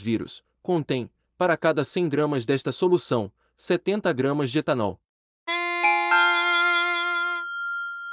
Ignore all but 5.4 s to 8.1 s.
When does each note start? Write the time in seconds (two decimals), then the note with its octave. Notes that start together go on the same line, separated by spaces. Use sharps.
5.48 F4
5.83 G#5 D7
6.11 A5 F6 G6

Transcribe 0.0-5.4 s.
vírus, contém, para cada 100 gramas desta solução, 70 gramas de etanol.